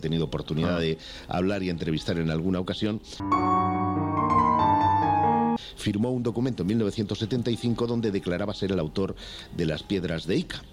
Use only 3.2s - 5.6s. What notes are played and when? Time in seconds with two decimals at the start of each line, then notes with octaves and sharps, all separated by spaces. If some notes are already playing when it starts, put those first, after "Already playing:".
Already playing: G2
3.32 F#3 C#6
3.53 G2
3.74 G2
3.96 D#3
4.17 A#3 C6
4.30 C6
4.38 D#3 B5
4.59 G2 A5
4.81 G2 A5
5.01 D#3 G#5
5.23 A#3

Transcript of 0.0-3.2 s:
tenido oportunidad Ah. de hablar y entrevistar en alguna ocasión,